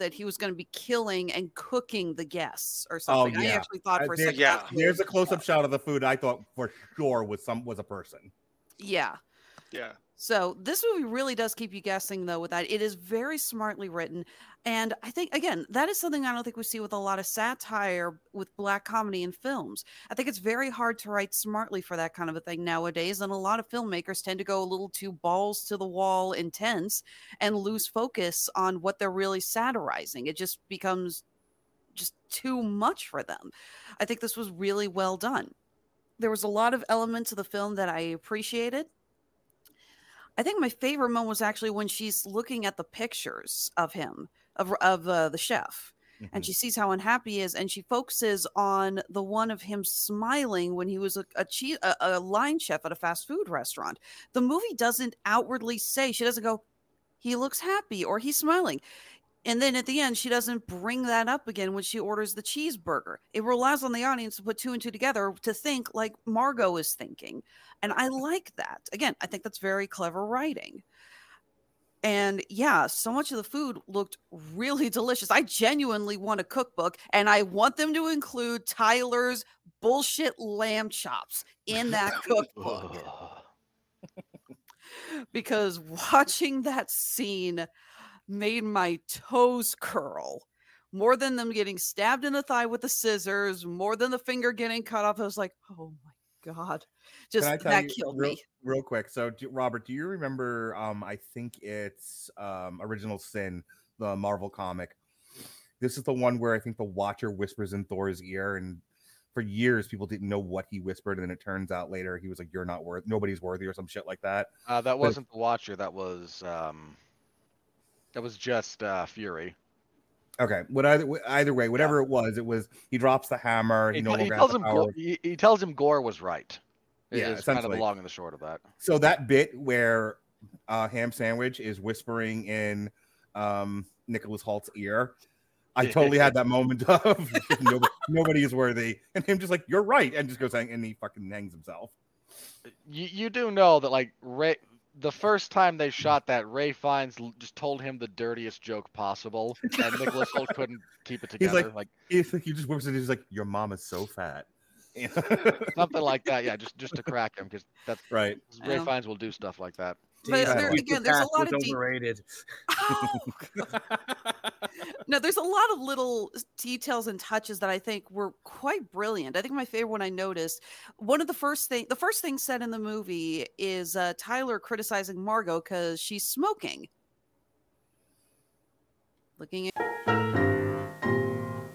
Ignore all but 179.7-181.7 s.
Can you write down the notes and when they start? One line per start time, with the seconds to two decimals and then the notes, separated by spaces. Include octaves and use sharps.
179.76 A#4 G#5
180.06 A2 A3 A#4 E6 F6
180.33 G#1 G2 A#6
181.02 G#1 A#2 G3 C6 A#6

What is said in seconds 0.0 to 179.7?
that he was going to be killing and cooking the guests or something. I yeah. I actually thought Uh, for a second. yeah. that's what it There's a close-up shot of the food. I thought for sure was some was a person. Yeah. Yeah. So this movie really does keep you guessing though with that. It is very smartly written. And I think again, that is something I don't think we see with a lot of satire with black comedy in films. I think it's very hard to write smartly for that kind of a thing nowadays. And a lot of filmmakers tend to go a little too balls to the wall intense and lose focus on what they're really satirizing. It just becomes just too much for them. I think this was really well done. There was a lot of elements of the film that I appreciated. I think my favorite moment was actually when she's looking at the pictures of him, of of uh, the chef, and Mhm. she sees how unhappy he is, and she focuses on the one of him smiling when he was a a, che- a a line chef at a fast food restaurant. The movie doesn't outwardly say she doesn't go, he looks happy or he's smiling. And then at the end, she doesn't bring that up again when she orders the cheeseburger. It relies on the audience to put two and two together to think like Margot is thinking. And I like that. Again, I think that's very clever writing. And yeah, so much of the food looked really delicious. I genuinely want a cookbook and I want them to include Tyler's bullshit lamb chops in that cookbook because watching that scene made my toes curl more than them getting stabbed in the thigh with the scissors, more than the finger getting cut off. I was like, oh my god, just Can I tell that you killed real, me. real quick? So, do, Robert, do you remember? Um, I think it's um, Original Sin, the Marvel comic. This is the one where I think the Watcher whispers in Thor's ear, and for years people didn't know what he whispered, and then it turns out later he was like, "You're not worth, nobody's worthy," or some shit like that. Uh, that wasn't the Watcher. That was um, that was just uh, Fury. Okay, what either either way, whatever it was, it was he drops the hammer. He, He, no he tells him. Gorr, he, he tells him Gorr was right. Yeah, Yeah, it's kind of the long and the short of that. So that bit where uh, Ham Sandwich is whispering in um, Nicholas Hoult's ear, I totally had that moment of nobody, nobody is worthy, and him just like you're right, and just goes hang- and he fucking hangs himself. You you do know that like Ray, the first time they shot that, Rafe Fiennes just told him the dirtiest joke possible, and Nicholas Hoult couldn't keep it He's together. like- like He's like he just whispers it. He's like your mom is so fat. something like that. Yeah, just just to crack him because that's right. Ray Yeah. Fiennes will do stuff like that. But Damn, there- again, there's a lot of de- overrated. Oh, no, there's a lot of little details and touches that I think were quite brilliant. I think my favorite one I noticed, one of the first thing, the first thing said in the movie is uh, Tyler criticizing Margot because she's smoking. Looking